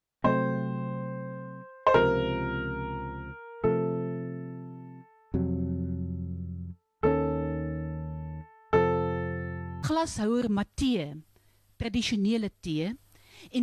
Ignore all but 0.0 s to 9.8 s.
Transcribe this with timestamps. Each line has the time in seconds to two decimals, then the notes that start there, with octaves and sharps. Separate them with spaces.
0.24 C3 F#3 A3 C4 C5
1.87 C5
1.94 C#2 C3 F3 A#4
3.64 C3 F3 A3 A4
5.34 F2 C3 F#3
7.03 D#2 D#3 A#3 C#4 A4
8.73 F2 C3 F3 C4 A4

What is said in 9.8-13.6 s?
glashouer matee, tradisionele tee, en